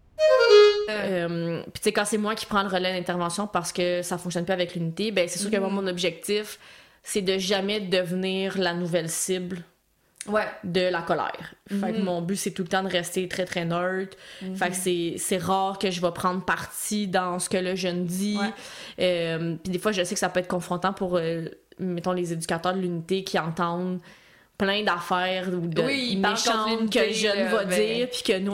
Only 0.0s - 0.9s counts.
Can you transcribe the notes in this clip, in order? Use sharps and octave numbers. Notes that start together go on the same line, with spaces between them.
D#5
C5
A#4
G#4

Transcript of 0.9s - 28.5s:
Euh, puis tu sais, quand c'est moi qui prends le relais d'intervention parce que ça fonctionne pas avec l'unité, ben c'est sûr que moi, mon objectif, c'est de jamais devenir la nouvelle cible ouais. de la colère. Fait que mon but, c'est tout le temps de rester très, très neutre. Fait que c'est, c'est rare que je vais prendre parti dans ce que le jeune dit. Ouais. Euh, puis des fois, je sais que ça peut être confrontant pour, euh, mettons, les éducateurs de l'unité qui entendent plein d'affaires ou de Oui, méchantes que le jeune va ben, dire puis que nous